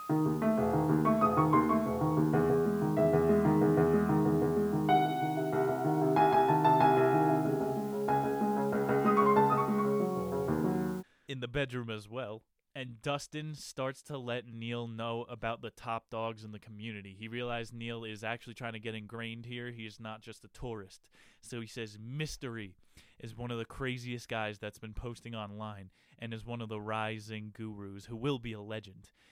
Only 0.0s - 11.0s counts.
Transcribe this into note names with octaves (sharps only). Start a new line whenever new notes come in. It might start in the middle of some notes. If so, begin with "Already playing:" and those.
Already playing: D#6
D#3
D#2
A3
E1
D#3
D#2
A3 C#6
E1 D#6
D#3 C#6
D#2 C6
A3 C#6
E1
D#3
D#2
E2
E2
G#3
D#3
E2 E5
E2
G#3
D#3
E2
E2
G#3
D#3
E2
E2
G#3
D#3
C2 F#5
C2
D#3
C3
C2
C2
D#3
C3
C2 G#5
C2 G#5
D#3 A5
C3 A5
C2 G#5
C2
D#3
C3
C#2
C#2
G#3
C#3
C#2 G#5
C#2
G#3
C#3
C#2
C#2
G#3 D#6
C#3 C#6
C6
C#2 A5
C#2 D#6
C#6
G#3
C#6
C#3
F#3
E1
C#3
D#2
F#3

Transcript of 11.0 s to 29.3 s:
in the bedroom as well. And Dustin starts to let Neil know about the top dogs in the community. He realized Neil is actually trying to get ingrained here. He is not just a tourist. So he says Mystery is one of the craziest guys that's been posting online and is one of the rising gurus who will be a legend.